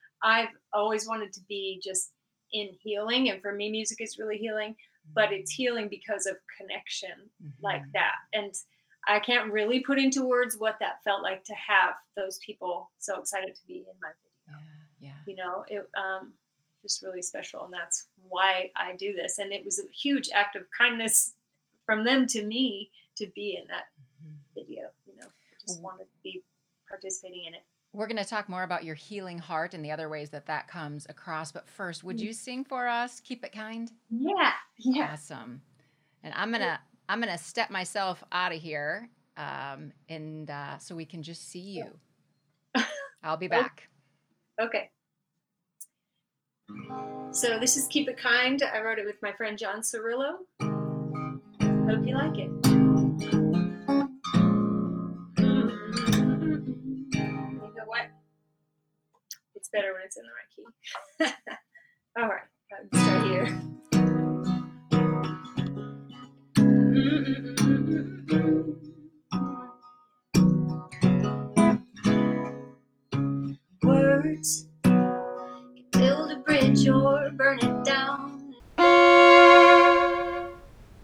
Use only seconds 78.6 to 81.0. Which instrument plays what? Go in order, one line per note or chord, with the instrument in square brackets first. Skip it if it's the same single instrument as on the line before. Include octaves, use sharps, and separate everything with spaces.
[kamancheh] F4 C#5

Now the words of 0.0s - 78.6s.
I've always wanted to be just in healing and for me music is really healing but it's mm-hmm. healing because of connection mm-hmm. like that and i can't really put into words what that felt like to have those people so excited to be in my video yeah, yeah. you know it um just really special and that's why i do this and it was a huge act of kindness from them to me to be in that mm-hmm. video you know I just wanted to be participating in it we're going to talk more about your healing heart and the other ways that that comes across. But first, would you sing for us? Keep it kind. Yeah. Yeah. Awesome. And I'm gonna I'm gonna step myself out of here, um, and uh, so we can just see you. I'll be back. Okay. So this is Keep It Kind. I wrote it with my friend John Cirillo. Hope you like it. Better when it's in the right key. All right, start here. Words can build a bridge or burn it down.